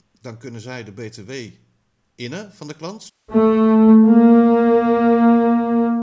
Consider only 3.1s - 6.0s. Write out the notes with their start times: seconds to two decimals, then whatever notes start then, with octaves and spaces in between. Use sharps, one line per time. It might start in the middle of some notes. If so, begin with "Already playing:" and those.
3.33 A3
4.06 A#3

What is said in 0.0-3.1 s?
dan kunnen zij de BTW innen van de klant.